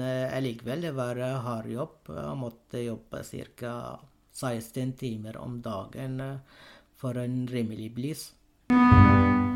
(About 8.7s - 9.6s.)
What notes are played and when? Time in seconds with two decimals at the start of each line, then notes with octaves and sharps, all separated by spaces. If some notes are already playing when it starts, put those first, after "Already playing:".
Already playing: B3
8.91 G#2
8.97 G2